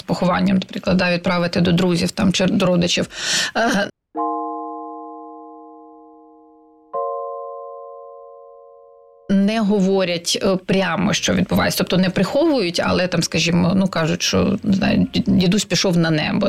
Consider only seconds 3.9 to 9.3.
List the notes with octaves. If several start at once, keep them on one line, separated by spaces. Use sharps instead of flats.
D#4 A#4 F5 G#5 C6
A#4 C#5 F5 C6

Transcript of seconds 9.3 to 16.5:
не говорять прямо, що відбувається, тобто не приховують, але там, скажімо, ну кажуть, що не знаю, дідусь пішов на небо.